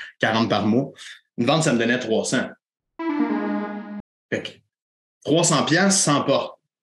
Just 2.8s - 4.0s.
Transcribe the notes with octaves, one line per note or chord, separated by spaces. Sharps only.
E4
D4
A#3
G#3